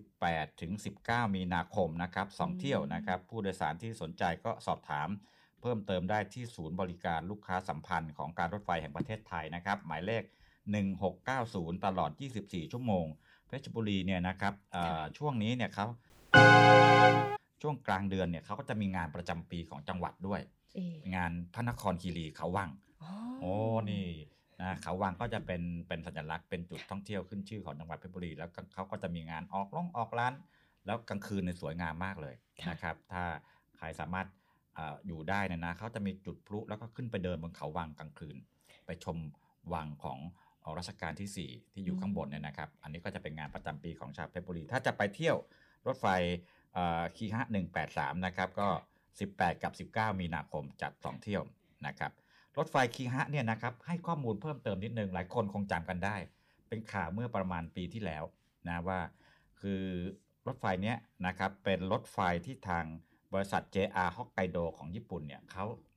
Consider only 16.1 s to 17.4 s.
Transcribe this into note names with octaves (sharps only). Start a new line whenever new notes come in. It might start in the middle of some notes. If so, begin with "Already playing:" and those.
A#2 D3 F3 G#4 C5 F#5 F#6